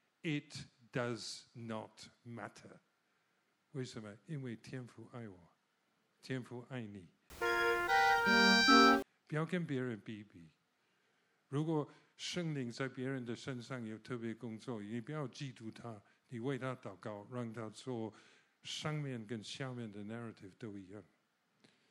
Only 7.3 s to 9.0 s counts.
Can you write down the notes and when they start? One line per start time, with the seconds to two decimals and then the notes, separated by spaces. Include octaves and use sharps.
7.41 F4 A#4 G#6
7.88 A#4 B4 G5 G6 A#6
8.26 G3 A#3 G5
8.68 A#3 C#4 G4 E6